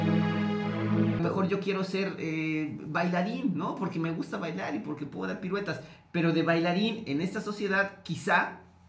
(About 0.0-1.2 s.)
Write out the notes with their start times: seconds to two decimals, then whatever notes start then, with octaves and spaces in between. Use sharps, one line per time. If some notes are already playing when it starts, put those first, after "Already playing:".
Already playing: G#2 E3 G#3 G#4
0.58 A2 E3 G#3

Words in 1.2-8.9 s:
mejor yo quiero ser eh, bailarín, ¿no? Porque me gusta bailar y porque puedo dar piruetas, pero de bailarín en esta sociedad quizá,